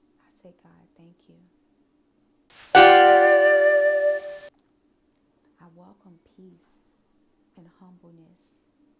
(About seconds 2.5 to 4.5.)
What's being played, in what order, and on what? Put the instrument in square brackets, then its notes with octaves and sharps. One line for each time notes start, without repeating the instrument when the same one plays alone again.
[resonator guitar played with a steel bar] F4 G4 F#5 [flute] D5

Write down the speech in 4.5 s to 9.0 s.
I welcome peace and humbleness